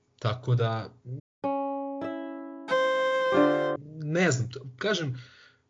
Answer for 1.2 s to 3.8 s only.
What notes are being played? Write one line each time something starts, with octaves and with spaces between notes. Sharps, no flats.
C#4
E4 E5
C5
D3 F4 G4